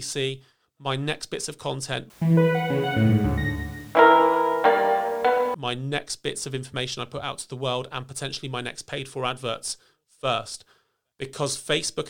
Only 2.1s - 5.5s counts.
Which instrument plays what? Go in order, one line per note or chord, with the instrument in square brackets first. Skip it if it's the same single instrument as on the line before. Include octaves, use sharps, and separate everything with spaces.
[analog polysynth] E3
B4
F#5
C#3
F#5
A2
G#2
D2
A#6
[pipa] E3 E4 A#4
G3 A#3 D5
B3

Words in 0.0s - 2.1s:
see my next bits of content,